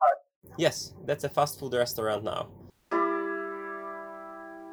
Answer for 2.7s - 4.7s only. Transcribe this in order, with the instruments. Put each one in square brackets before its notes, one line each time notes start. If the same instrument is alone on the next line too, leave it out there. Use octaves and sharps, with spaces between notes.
[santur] G3 E4 D5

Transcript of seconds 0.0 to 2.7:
Yes, that's a fast food restaurant now.